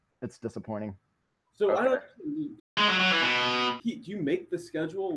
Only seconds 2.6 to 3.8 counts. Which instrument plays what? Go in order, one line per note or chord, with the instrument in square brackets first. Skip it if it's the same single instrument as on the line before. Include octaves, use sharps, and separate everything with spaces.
[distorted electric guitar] G#3
F#3
F#3
E3
B2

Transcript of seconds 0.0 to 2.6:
It's disappointing. So I don't.